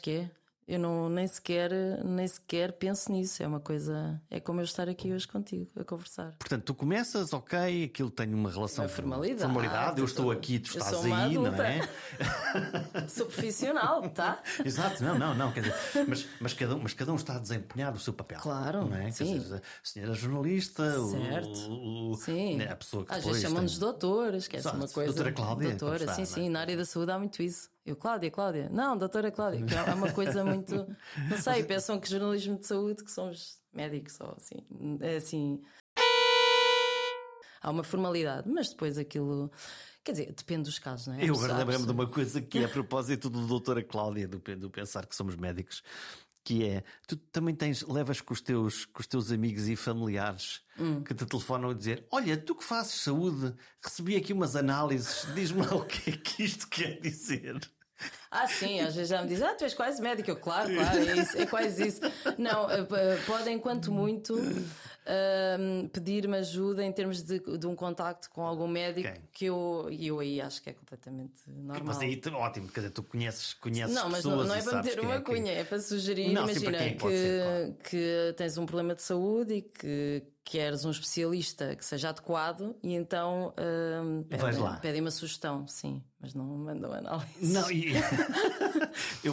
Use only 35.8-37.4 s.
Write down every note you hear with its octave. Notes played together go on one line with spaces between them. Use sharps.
A#4 B4